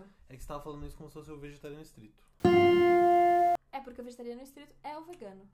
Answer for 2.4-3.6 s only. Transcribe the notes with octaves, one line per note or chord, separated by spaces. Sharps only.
F4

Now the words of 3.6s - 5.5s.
É porque o vegetariano estrito é o vegano.